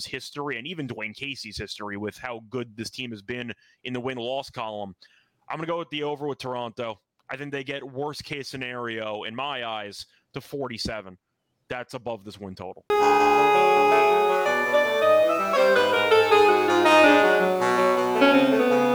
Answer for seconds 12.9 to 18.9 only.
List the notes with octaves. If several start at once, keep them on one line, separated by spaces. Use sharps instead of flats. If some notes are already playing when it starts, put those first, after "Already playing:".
Already playing: G#4
D2
D2
D3
F#3
D2
A3
F#3
F#3
B2 D5
B2
D5
A3
G#2 D#5
E3
E5
G3
C#5
G3 C5
G#2 B4
G#2 A#4
G#2 A4
G#2 G#4
G#3 F#4
G#2 F4
G#2 D#4
G#3 D4
F#3
F#3
B2
F#3
B2
A3
C#4
C#3 C4
A3
B3
C#3